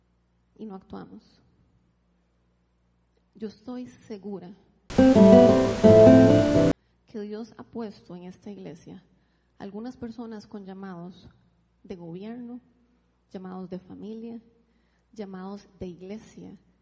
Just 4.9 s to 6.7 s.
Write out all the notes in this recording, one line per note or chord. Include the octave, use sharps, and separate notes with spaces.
C4
A2 G3 A3
B3
C4
A2 F3 A3
C4
D4
C3 E3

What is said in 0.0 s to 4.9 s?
y no actuamos? Yo estoy segura